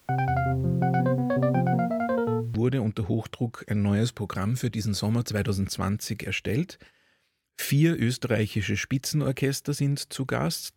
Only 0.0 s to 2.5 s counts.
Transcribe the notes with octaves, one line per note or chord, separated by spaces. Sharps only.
C3 F#5
G5
E2 F#5
F5
C3
F3
C3 F#5
F#5
B3
C5
B3
C#5
C3
D5
F3 G5
F#5
A#3
F5
A#3 E5
F5
A#3 C5
A#4
A#2 A4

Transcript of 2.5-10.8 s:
wurde unter Hochdruck ein neues Programm für diesen Sommer 2020 erstellt. Vier österreichische Spitzenorchester sind zu Gast,